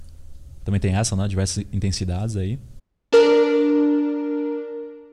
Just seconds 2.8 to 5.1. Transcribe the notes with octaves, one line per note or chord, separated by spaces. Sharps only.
D4 A#4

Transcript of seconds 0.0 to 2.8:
Também tem essa, né? Diversas intensidades aí.